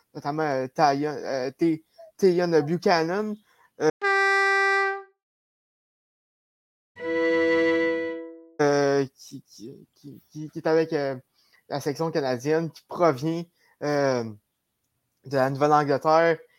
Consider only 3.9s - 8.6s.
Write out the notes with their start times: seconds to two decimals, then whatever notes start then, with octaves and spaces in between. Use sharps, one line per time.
4.04 G4
7.01 E4 B4